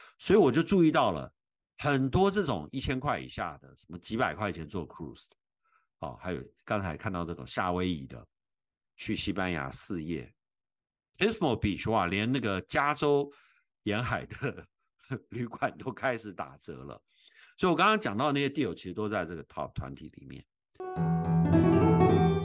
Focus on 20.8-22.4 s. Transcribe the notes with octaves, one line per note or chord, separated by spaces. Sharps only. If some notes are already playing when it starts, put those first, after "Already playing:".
Already playing: F#4
E2
E2
D4
B2 E4
F#4
G4
E2 A4
F#4
E2 G4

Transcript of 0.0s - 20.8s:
所以我就注意到了 很多这种一千块以下的，什么几百块钱做 cruise 的。哦，还有刚才看到这个夏威夷的，去西班牙四夜，Pismo Beach 哇，连那个加州 沿海的旅馆都开始打折了。所以我刚刚讲到那些 deal 其实都在这个 Top 团体里面。